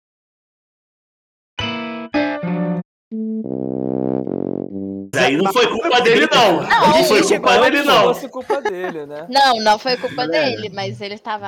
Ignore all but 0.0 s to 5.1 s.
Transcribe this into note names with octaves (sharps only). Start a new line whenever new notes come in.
A#3 E4 B4 F#7
D4 C5 E5 G#5
F3 F#3
A3
C2
F#1
G2